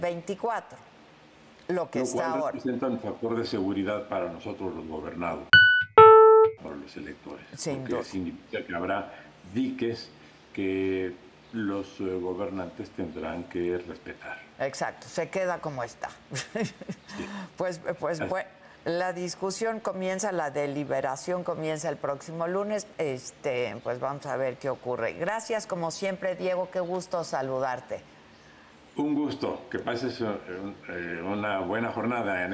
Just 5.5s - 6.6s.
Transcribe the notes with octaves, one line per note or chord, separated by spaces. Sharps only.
F#6
A4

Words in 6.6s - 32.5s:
para los electores. Sin porque significa que habrá diques que los eh, gobernantes tendrán que respetar. Exacto, se queda como está. pues, pues, pues, la discusión comienza, la deliberación comienza el próximo lunes. Este, pues vamos a ver qué ocurre. Gracias, como siempre, Diego, qué gusto saludarte. Un gusto, que pases eh, eh, una buena jornada en